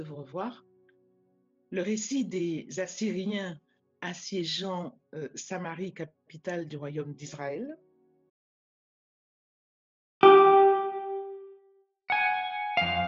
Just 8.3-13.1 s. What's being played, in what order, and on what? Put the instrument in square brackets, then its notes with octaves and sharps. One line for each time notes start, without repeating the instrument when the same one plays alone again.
[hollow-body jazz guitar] G4
[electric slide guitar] F#5 G#5
F2 F5